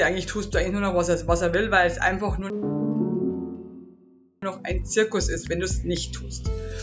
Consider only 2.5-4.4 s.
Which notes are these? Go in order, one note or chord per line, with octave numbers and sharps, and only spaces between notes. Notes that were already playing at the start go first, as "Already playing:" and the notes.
Already playing: G#3
D3
A3
F#3
F2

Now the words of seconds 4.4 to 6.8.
noch ein Zirkus ist, wenn du es nicht tust.